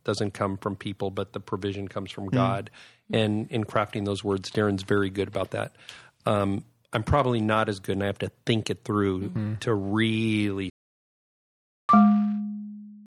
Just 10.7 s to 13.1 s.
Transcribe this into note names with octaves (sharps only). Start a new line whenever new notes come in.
G#3 D6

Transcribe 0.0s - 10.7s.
Doesn't come from people, but the provision comes from God. And in crafting those words, Darren's very good about that. Um, I'm probably not as good, and I have to think it through to really